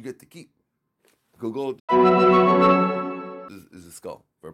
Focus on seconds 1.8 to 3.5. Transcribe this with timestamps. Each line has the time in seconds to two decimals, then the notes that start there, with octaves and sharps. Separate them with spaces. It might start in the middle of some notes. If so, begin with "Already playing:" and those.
1.89 F#3 B3 F#4 B4 E5 B5
2.03 E6
2.17 F#3 B3 F#4 B4 E5 E6
2.32 C#6
2.46 F#3 C#4 A4 C#5 C#6
2.60 E6